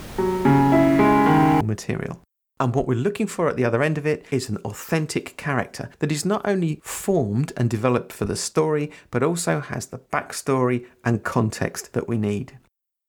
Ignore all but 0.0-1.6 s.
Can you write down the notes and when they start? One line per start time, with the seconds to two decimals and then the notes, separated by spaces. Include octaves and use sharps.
0.18 F#3
0.45 C#3
0.72 E4
0.99 G#3
1.26 D#3